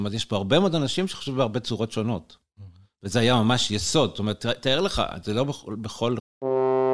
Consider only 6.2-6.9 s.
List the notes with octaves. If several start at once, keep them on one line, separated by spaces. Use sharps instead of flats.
C3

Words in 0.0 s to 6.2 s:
אומרת, יש פה הרבה מאוד אנשים שחושבים בהרבה צורות שונות. וזה היה ממש יסוד. זאת אומרת, תאר לך, זה לא בכל, בכל